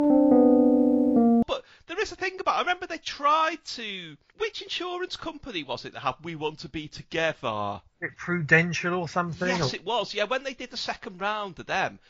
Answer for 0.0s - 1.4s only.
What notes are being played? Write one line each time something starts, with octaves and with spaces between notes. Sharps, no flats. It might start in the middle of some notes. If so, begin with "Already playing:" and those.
Already playing: D4
C4
B3
A#3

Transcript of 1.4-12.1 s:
But there is a thing about. It. I remember they tried to. Which insurance company was it that had "We Want to Be Together"? It Prudential or something? Yes, or- it was. Yeah, when they did the second round of them,